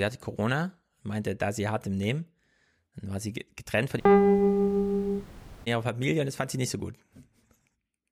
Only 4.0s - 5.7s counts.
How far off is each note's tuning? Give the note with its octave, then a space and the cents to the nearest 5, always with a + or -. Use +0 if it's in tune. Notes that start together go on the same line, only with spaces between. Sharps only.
G3 +0 G4 +40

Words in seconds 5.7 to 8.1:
ihrer Familie und das fand sie nicht so gut.